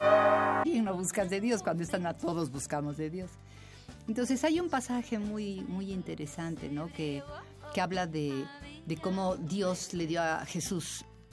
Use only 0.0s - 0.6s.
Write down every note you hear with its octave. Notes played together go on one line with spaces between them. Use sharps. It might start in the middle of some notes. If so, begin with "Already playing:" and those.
Already playing: G#2 D#3 G#3 C#4 F#4 D#5